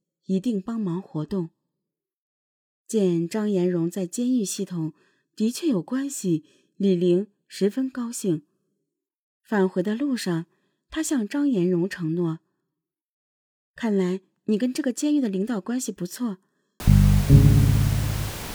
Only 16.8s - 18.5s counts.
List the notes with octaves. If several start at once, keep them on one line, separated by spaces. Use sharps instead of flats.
G1
G#1 D2 C#3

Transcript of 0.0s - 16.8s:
一定帮忙活动。见张延荣在监狱系统的确有关系，李玲十分高兴。返回的路上，他向张延荣承诺：“看来你跟这个监狱的领导关系不错，